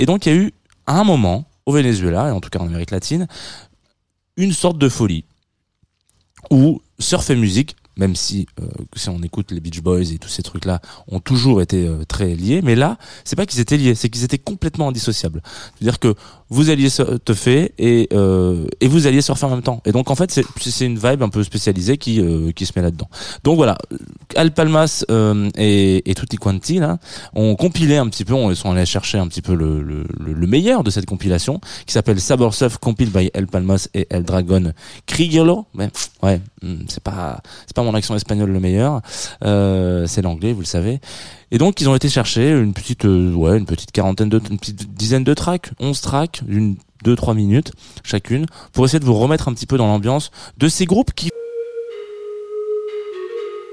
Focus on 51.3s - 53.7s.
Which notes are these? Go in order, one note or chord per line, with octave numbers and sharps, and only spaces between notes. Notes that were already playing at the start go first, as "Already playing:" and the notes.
Already playing: A#4
G#4
G#4
F#4
A#4
G#4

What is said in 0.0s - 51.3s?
Et donc, il y a eu à un moment au Venezuela et en tout cas en Amérique latine une sorte de folie où surf et musique même si euh, si on écoute les Beach Boys et tous ces trucs là ont toujours été euh, très liés mais là c'est pas qu'ils étaient liés c'est qu'ils étaient complètement indissociables c'est à dire que vous alliez se- teuffer et euh, et vous alliez surfer en même temps. Et donc en fait c'est c'est une vibe un peu spécialisée qui euh, qui se met là dedans donc voilà. Al Palmas euh, et, et Tutti Quanti là ont compilé un petit peu on sont allés chercher un petit peu le, le, le- le meilleur de cette compilation qui s'appelle Saber Surf Compiled by El Palmas et El Dragon Krigelo mais ouais hmm, c'est pas c'est pas mon accent espagnol le meilleur. Euh, c'est l'anglais vous le savez. Et donc ils ont été chercher une petite euh, ouais une petite quarantaine de une petite dizaine de tracks 11 tracks d'une deux trois minutes chacune pour essayer de vous remettre un petit peu dans l'ambiance de ces groupes qui